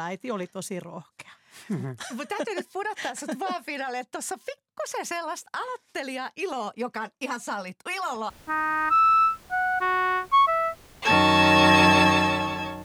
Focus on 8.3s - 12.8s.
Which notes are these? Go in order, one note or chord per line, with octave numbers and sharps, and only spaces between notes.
D#4
E6
F#5
F#4
C#6
E5
F#2 D#3 C#5 A5 E6 G#6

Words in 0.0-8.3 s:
äiti oli tosi rohkea. Mutta täytyy nyt pudottaa sut vaan finalle, että tuossa pikkusen sellaista aloittelija ilo, joka on ihan sallittu. Ilolla